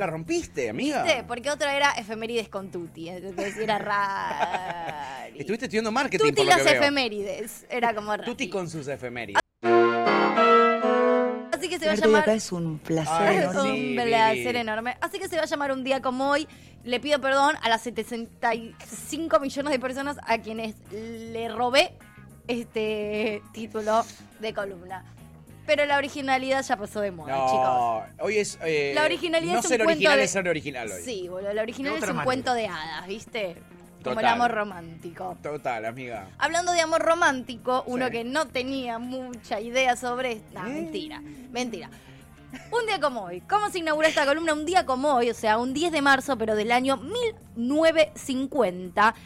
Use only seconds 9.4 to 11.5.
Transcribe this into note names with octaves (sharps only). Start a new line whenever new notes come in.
A#2 F4
D#3 F3 G#3 C4 C#4
A#3 E5
A3 B3